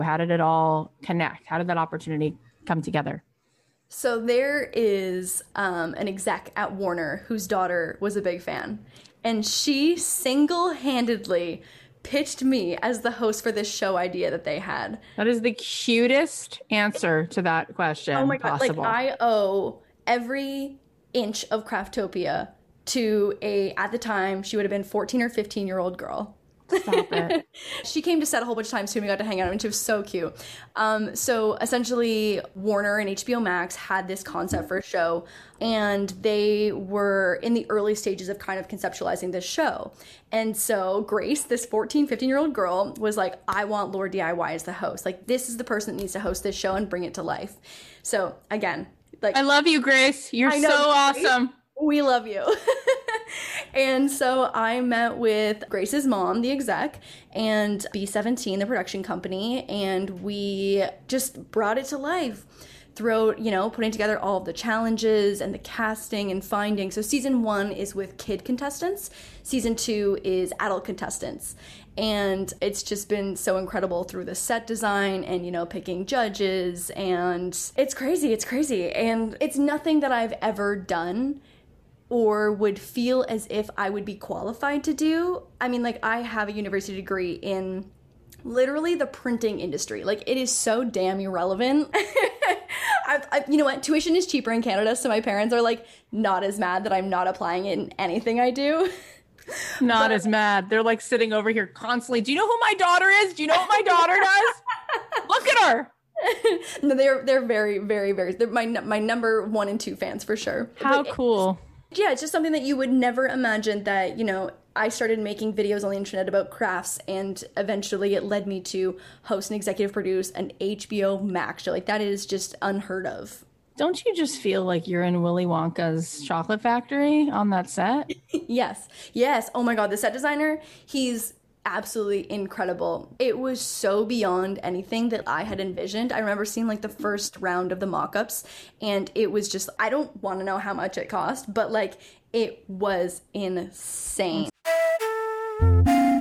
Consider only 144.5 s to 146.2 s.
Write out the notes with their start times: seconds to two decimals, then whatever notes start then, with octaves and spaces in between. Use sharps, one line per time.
144.66 E5
145.00 A4
145.61 F2
145.86 B3 C#4 F5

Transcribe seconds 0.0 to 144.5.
How did it all connect? How did that opportunity come together? So there is um, an exec at Warner whose daughter was a big fan, and she single-handedly pitched me as the host for this show idea that they had. That is the cutest answer to that question Oh my god! possible. Like I owe every inch of Craftopia to a at the time she would have been 14 or 15 year old girl. Stop it. She came to set a whole bunch of times too, and we got to hang out, and she was so cute. Um, so essentially, Warner and HBO Max had this concept for a show, and they were in the early stages of kind of conceptualizing this show. And so Grace, this 14, 15 year old girl, was like, I want LaurDIY as the host. Like, this is the person that needs to host this show and bring it to life. So again, like I love you, Grace. You're know, so right? awesome. We love you. and so I met with Grace's mom, the exec, and B17, the production company, and we just brought it to life throughout, you know, putting together all of the challenges and the casting and finding. So season one is with kid contestants, season two is adult contestants. And it's just been so incredible through the set design and, you know, picking judges. And it's crazy. It's crazy. And it's nothing that I've ever done or would feel as if I would be qualified to do. I mean, like, I have a university degree in literally the printing industry. Like, it is so damn irrelevant. I, I, you know what? Tuition is cheaper in Canada, so my parents are like not as mad that I'm not applying in anything I do. Not as mad. They're like sitting over here constantly. Do you know who my daughter is? Do you know what my daughter does? Look at her. no, they're they're very very very they're my my number one and two fans for sure. How But- cool. Yeah, it's just something that you would never imagine that, you know, I started making videos on the internet about crafts and eventually it led me to host and executive produce an HBO Max show. Like that is just unheard of. Don't you just feel like you're in Willy Wonka's chocolate factory on that set? yes. Yes. Oh my god, the set designer, he's absolutely incredible. It was so beyond anything that I had envisioned. I remember seeing like the first round of the mock-ups and it was just I don't want to know how much it cost, but like it was insane.